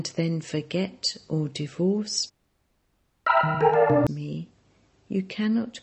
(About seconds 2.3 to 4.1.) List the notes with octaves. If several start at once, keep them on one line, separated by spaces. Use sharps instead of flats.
E5 G5 A#5 B5 E6 F6
D#3
A4 A#4 G5 G#5 A#5
A#4 D5 F5 A5
C3 D4 D5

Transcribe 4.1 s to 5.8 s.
me, you cannot